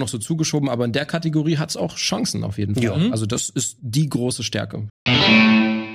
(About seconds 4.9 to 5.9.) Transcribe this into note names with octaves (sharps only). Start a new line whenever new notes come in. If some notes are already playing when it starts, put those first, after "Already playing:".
B2
D3
G3
A2